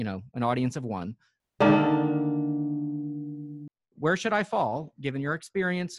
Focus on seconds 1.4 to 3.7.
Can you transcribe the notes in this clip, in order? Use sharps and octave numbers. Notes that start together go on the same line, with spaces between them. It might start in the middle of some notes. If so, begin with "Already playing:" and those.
D3 D#3 A#3 D4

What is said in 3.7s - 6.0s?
Where should I fall, given your experience